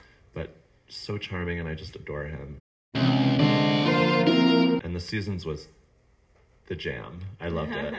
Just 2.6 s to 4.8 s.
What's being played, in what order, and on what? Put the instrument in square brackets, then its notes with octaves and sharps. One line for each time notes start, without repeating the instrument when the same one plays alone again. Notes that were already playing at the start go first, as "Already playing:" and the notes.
[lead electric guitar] C#2 [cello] C3 E3
[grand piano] D3 [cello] G#3 [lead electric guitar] C5 D5
[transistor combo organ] F3 A#3 [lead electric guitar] F4 [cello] C5
[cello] C4 [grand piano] E4 [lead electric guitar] A#4